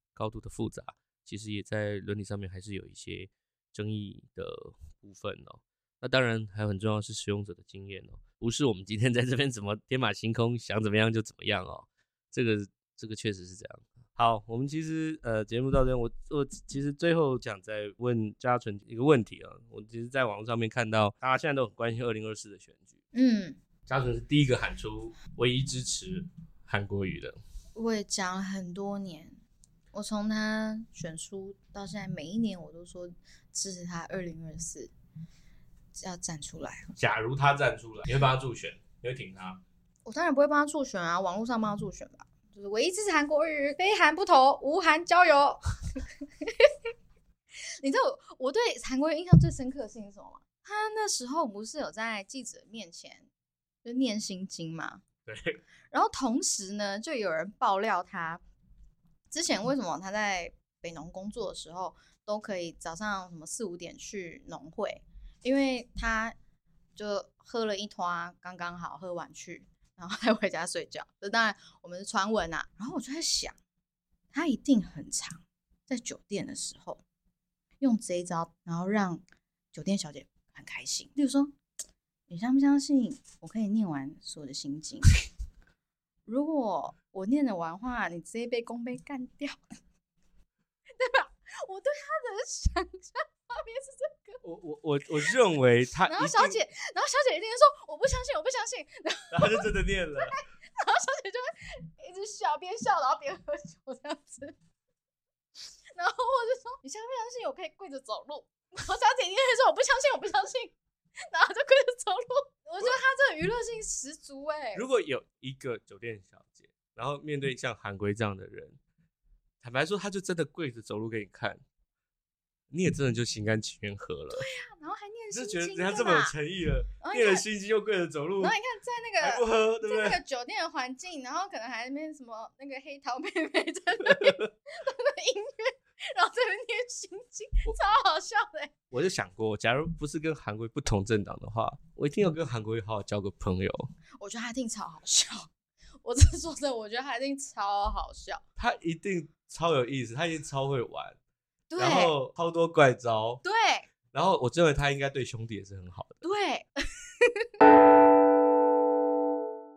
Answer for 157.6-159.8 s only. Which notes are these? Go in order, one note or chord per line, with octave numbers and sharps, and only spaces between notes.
D4 A4 B4 E5 G5 A5